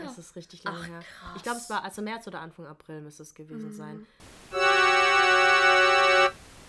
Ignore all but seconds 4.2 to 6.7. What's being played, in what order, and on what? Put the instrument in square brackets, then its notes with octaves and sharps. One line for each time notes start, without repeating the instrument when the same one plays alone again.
[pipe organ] F#4 G4 C#5 F#5 E6